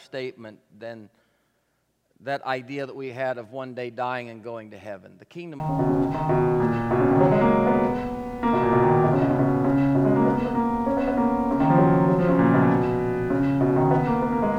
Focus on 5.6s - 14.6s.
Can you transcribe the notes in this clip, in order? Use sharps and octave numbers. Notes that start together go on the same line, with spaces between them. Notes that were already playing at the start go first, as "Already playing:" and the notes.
Already playing: D#3
C#3
B2
C#3
D#3
D#3
B2
A#2
B2
C#3
D#3
F#3
G#3
A#3
B3
A#3
B2
A#2
B2
D#3
B2
C#3
B2
C#3
B2
C#3
B2
G#3
A#3
B3
A#3
B3
A#3
C#4
B3
B3
A#3
C#3
D#3
F3
F#3
F#3
F3
C#3
A#2
B2
C#3
B2
D#3
B3
A#3
B3
A#3
G#3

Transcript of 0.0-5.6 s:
statement than that idea that we had of one day dying and going to heaven. The kingdom